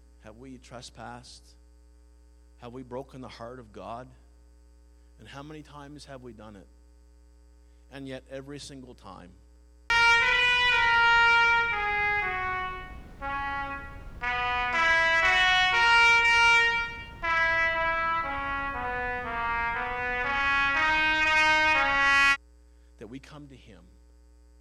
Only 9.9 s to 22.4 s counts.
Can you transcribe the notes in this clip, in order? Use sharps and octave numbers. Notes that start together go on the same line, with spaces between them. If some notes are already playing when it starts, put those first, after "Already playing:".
Already playing: A#4
B4
A#4
G#4
F#4
C#4
B3
E4
F#4
A#4
A#4
E4
E4
C#4
B3
A#3
B3
C#4
D#4
D#4
C#4